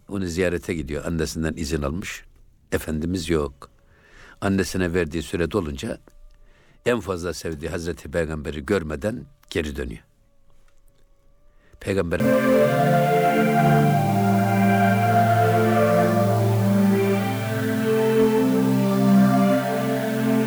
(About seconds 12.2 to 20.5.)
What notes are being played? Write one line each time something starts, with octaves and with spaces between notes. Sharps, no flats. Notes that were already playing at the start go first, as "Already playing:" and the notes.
Already playing: C3 A3 C5 D5
D3 F3 A3 F5
G5
A2 G3 G5
F5
G5
A2 F3 A3 F5
D5
A2 G3
G4
C3 A3
A4
C3 G3 C5
D5
F5
C3 A3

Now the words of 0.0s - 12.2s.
onu ziyarete gidiyor. Annesinden izin almış. Efendimiz yok. Annesine verdiği süre dolunca en fazla sevdiği Hazreti Peygamber'i görmeden geri dönüyor. Peygamber